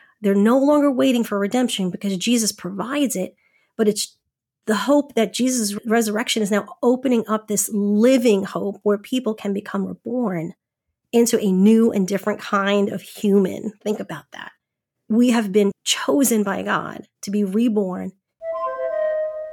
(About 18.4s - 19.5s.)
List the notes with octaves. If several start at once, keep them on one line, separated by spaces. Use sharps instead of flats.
E5
C6
C5
E5
D#5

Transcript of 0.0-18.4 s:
they're no longer waiting for redemption because Jesus provides it, but it's the hope that Jesus' resurrection is now opening up this living hope where people can become reborn into a new and different kind of human. Think about that. We have been chosen by God to be reborn